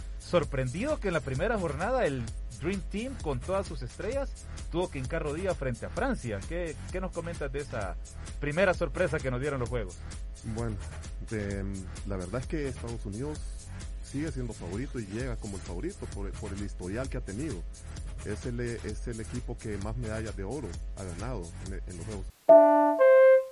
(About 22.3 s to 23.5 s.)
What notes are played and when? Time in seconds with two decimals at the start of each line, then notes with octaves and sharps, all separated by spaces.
22.49 D4 E5
22.99 C5